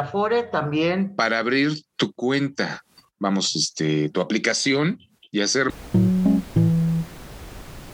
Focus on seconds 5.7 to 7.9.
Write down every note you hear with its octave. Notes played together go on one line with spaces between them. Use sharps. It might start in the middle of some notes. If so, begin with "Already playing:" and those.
A2 F#3
G#3 C#4
A2 E3